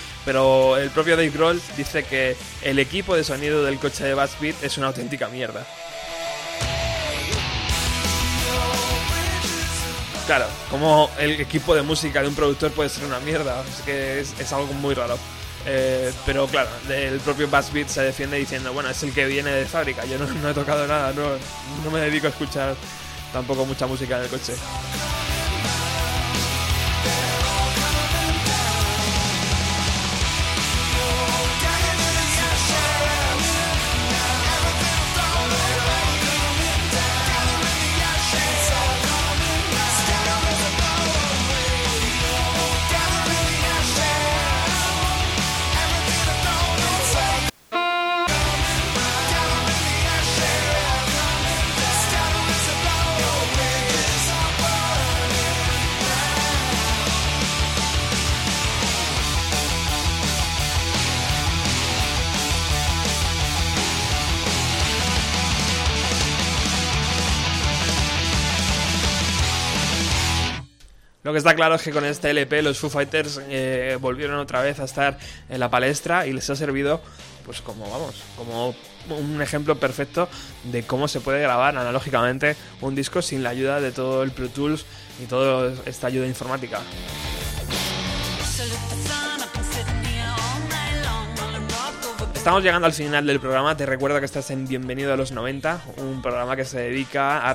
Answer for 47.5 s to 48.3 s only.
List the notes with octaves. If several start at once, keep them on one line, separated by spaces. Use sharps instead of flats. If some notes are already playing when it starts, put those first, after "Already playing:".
F4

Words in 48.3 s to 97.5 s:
Lo que está claro es que con este LP los Foo Fighters eh, volvieron otra vez a estar en la palestra y les ha servido, pues como vamos, como un ejemplo perfecto de cómo se puede grabar analógicamente un disco sin la ayuda de todo el Pro Tools y toda esta ayuda informática. Estamos llegando al final del programa. Te recuerdo que estás en Bienvenido a los 90, un programa que se dedica a